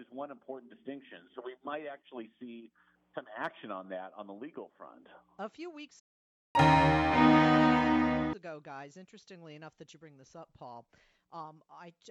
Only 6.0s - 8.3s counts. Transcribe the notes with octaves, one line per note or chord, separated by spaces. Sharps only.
D#2 C#4 A#5
B3 D#4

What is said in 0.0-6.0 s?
is one important distinction. So we might actually see some action on that on the legal front. A few weeks